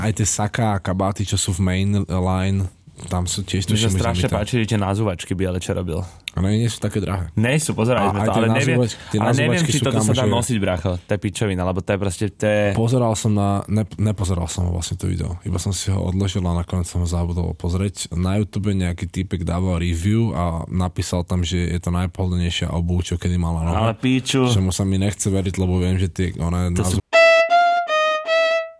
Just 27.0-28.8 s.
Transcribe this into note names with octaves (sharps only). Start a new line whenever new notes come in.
E5
F5
D#5
E5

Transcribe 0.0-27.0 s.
aj tie saka a kabáty, čo sú v main line, tam sú tiež Mi sa tuším, strašne páčili tie názúvačky biele, čo robil. Ale nie sú také drahé. Nie sú, pozerali A sme to, ale neviem, ale neviem či sú toto sa dá nosiť, bracho. To je pičovina, lebo to je proste, to je... Pozeral som na, ne, nepozeral som vlastne to video, iba som si ho odložil a nakoniec som ho zabudol pozrieť. Na YouTube nejaký typek dával review a napísal tam, že je to najpohodlnejšia obuv, čo kedy mala noha. Ale píču, Že mu sa mi nechce veriť, lebo viem, že tie one to sú